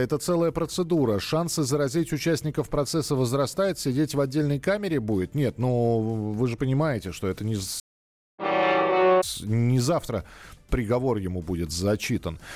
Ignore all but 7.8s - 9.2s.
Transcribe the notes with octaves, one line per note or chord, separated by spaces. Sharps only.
G2 A#2 C#3 E3 F#3 G3
F#3 F#4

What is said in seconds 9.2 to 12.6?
не завтра приговор ему будет зачитан.